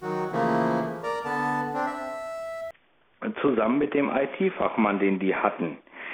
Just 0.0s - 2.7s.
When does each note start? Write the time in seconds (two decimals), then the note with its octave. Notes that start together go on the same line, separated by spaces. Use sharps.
0.02 D#3 F#3 F#4
0.32 C#3 E3 F3 A3 A#3
1.03 A#4 D5 A#5
1.25 D3 B3 A5
1.74 C4 D4
1.86 E5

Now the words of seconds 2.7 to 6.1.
Zusammen mit dem IT-Fachmann, den die hatten.